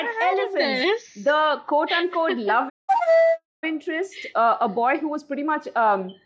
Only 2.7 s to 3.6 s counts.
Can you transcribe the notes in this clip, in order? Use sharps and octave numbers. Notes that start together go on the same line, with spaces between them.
G5
A#5
F5
E5